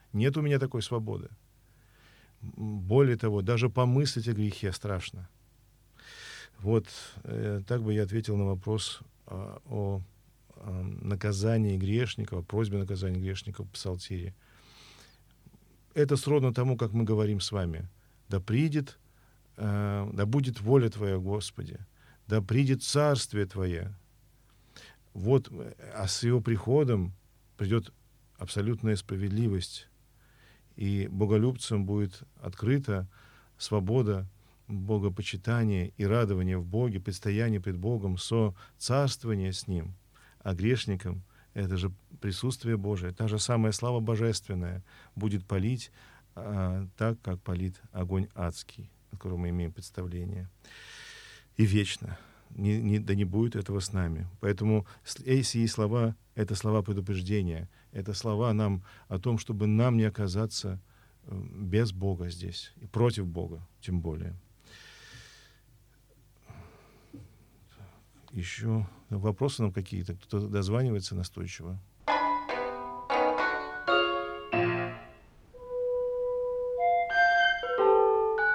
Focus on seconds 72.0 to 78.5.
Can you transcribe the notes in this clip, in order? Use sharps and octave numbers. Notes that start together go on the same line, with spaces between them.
D4 G#5 B5
C3 B3
D#3 B3 C#4
D3 F#4
F4 G#4 C#5 C#6 D#6 F6
A#1 F4 E7
B4
F5
F5 G6
B4
G4 A4 C5 A5
G#5 F#6